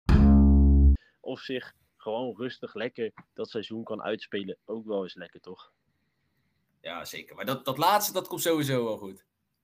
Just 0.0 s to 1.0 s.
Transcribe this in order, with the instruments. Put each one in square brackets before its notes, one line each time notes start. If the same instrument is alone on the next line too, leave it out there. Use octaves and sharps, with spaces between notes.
[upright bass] C#2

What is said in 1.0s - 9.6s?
Of zich gewoon rustig lekker dat seizoen kan uitspelen. Ook wel eens lekker, toch? Ja, zeker. Maar dat, dat laatste, dat komt sowieso wel goed.